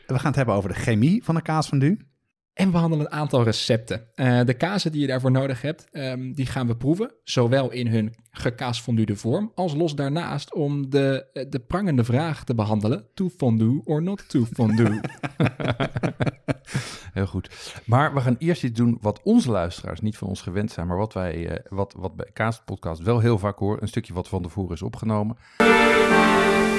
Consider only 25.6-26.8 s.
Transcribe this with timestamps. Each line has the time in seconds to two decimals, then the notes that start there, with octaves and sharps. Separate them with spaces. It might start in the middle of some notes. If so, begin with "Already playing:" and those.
Already playing: G3 A#3 D4 A4
26.10 F3 A3 D4 G4
26.39 G4